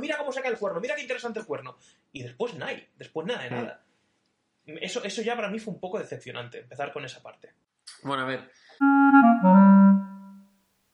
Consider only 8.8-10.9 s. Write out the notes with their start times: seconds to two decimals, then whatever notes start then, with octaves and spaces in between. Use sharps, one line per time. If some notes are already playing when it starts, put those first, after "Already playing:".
Already playing: C#4
9.11 C#4
9.22 A#3
9.43 F#3
9.53 G3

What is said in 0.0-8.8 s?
mira cómo saca el cuerno, mira qué interesante el cuerno. Y después nada, después nada de nada. Eso, eso ya para mí fue un poco decepcionante, empezar con esa parte. Bueno, a ver,